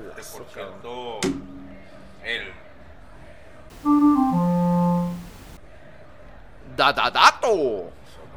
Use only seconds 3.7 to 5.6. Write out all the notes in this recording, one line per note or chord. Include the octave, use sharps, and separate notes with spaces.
D4
D4
C4
F3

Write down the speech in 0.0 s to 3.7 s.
Que, por cierto, el